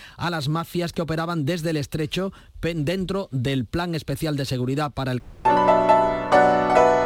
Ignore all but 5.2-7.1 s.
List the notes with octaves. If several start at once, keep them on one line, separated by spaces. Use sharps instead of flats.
B2 F#3 D4 A5
B5
E5 A5
E5 A5
B2 F#3 D4 D5 F#5
F#5
B4 E5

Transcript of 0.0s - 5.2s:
a las mafias que operaban desde el estrecho dentro del Plan Especial de Seguridad para el